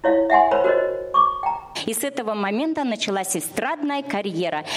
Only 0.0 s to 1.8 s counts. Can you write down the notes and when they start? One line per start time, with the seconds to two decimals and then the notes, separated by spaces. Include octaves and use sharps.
0.04 E4 C#5 F5
0.30 E5 F#5 G#5 C6
0.51 A#4 C5 C#5 B5
0.64 F#4 A#4 C5 C#5 D#5
1.14 C#6 D6
1.43 G5 A#5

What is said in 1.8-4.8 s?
И с этого момента началась эстрадная карьера.